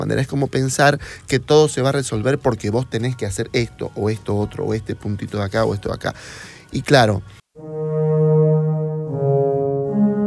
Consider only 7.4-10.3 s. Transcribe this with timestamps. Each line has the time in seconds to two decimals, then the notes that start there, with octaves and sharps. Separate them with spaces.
7.58 D#3
9.09 C#3
9.87 G#3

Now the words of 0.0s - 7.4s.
manera, es como pensar que todo se va a resolver porque vos tenés que hacer esto o esto otro o este puntito de acá o esto de acá. Y claro,